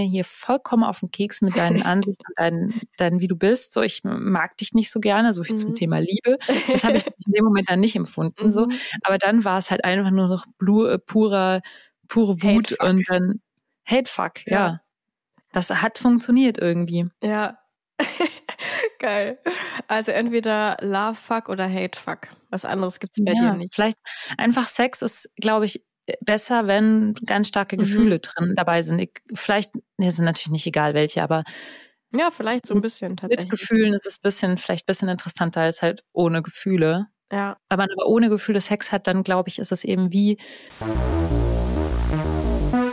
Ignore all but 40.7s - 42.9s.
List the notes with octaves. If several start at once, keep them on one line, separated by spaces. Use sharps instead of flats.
A2
B1
E2
A#1
B1
D#2
A#1
D#3
D#2
A#1
G1
B3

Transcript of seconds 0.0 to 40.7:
hier vollkommen auf den Keks mit deinen Ansichten, deinen, deinen, wie du bist. So, ich mag dich nicht so gerne, so viel mhm. zum Thema Liebe. Das habe ich in dem Moment dann nicht empfunden, mhm. so. Aber dann war es halt einfach nur noch blue, purer, pure Wut und dann, Hatefuck, ja. ja. Das hat funktioniert irgendwie. Ja. Geil. Also entweder Love Fuck oder Hate Fuck. Was anderes gibt's bei ja, dir nicht. Vielleicht einfach Sex ist, glaube ich, besser, wenn ganz starke mhm. Gefühle mhm. drin dabei sind. Ich, vielleicht, ne, sind natürlich nicht egal welche, aber ja, vielleicht so ein bisschen tatsächlich. Mit Gefühlen ist es bisschen, vielleicht ein bisschen interessanter als halt ohne Gefühle. Ja. Wenn man aber ohne Gefühle Sex hat, dann glaube ich, ist es eben wie